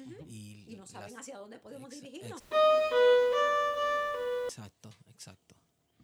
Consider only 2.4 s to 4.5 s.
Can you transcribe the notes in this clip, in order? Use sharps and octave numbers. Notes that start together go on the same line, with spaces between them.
D#5
B4
D5
D5
B4